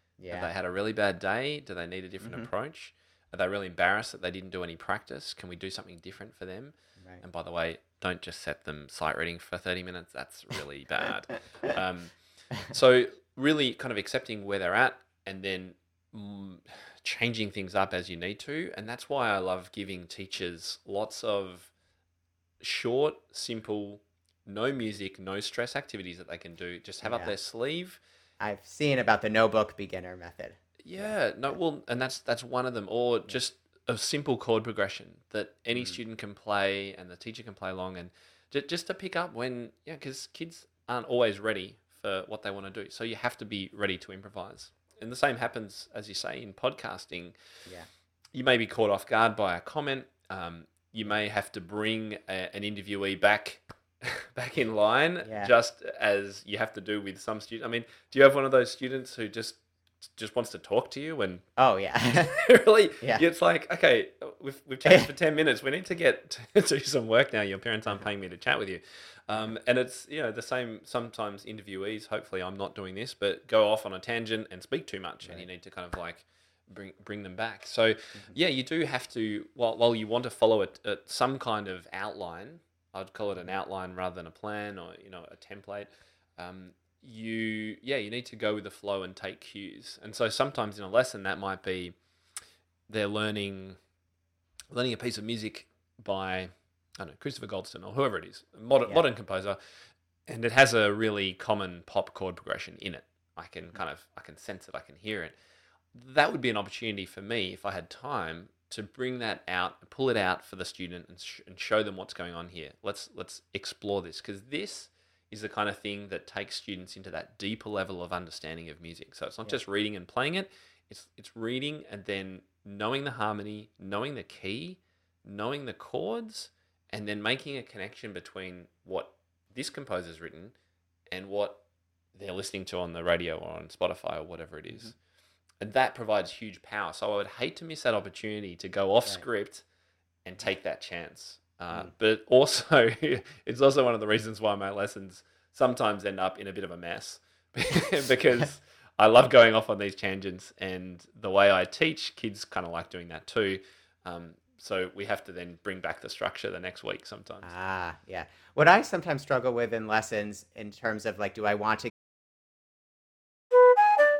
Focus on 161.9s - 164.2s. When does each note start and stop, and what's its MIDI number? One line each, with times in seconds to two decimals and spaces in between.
163.52 163.72 71
163.76 163.95 80
163.98 164.16 74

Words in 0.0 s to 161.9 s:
Yeah. Have they had a really bad day? Do they need a different mm-hmm. approach? Are they really embarrassed that they didn't do any practice? Can we do something different for them? Right. And by the way, don't just set them sight reading for 30 minutes. That's really bad. um, so, really kind of accepting where they're at and then changing things up as you need to. And that's why I love giving teachers lots of short, simple, no music, no stress activities that they can do. Just have yeah. up their sleeve. I've seen about the no book beginner method. Yeah, no, well, and that's that's one of them. Or just a simple chord progression that any mm. student can play and the teacher can play along, and just to pick up when yeah, because kids aren't always ready for what they want to do, so you have to be ready to improvise and the same happens as you say in podcasting. Yeah, you may be caught off guard by a comment. Um, you may have to bring a, an interviewee back back in line, yeah. just as you have to do with some students. I mean, do you have one of those students who just just wants to talk to you and oh yeah really yeah. it's like okay we've, we've chatted for 10 minutes we need to get to do some work now your parents aren't paying me to chat with you um, and it's you know the same sometimes interviewees hopefully i'm not doing this but go off on a tangent and speak too much right. and you need to kind of like bring bring them back so mm-hmm. yeah you do have to while, while you want to follow it at some kind of outline i'd call it an outline rather than a plan or you know a template um, you yeah you need to go with the flow and take cues. And so sometimes in a lesson that might be they're learning learning a piece of music by I don't know Christopher Goldston or whoever it is modern yeah. modern composer and it has a really common pop chord progression in it. I can mm. kind of I can sense it I can hear it. That would be an opportunity for me if I had time to bring that out pull it out for the student and, sh- and show them what's going on here. Let's let's explore this because this is the kind of thing that takes students into that deeper level of understanding of music. So it's not yeah. just reading and playing it, it's it's reading and then knowing the harmony, knowing the key, knowing the chords, and then making a connection between what this composer's written and what they're listening to on the radio or on Spotify or whatever it is. Mm-hmm. And that provides huge power. So I would hate to miss that opportunity to go off right. script and take that chance. Uh, mm. But also, it's also one of the reasons why my lessons sometimes end up in a bit of a mess because I love going off on these tangents, and the way I teach, kids kind of like doing that too. Um, so we have to then bring back the structure the next week sometimes. Ah, yeah. What I sometimes struggle with in lessons, in terms of like, do I want to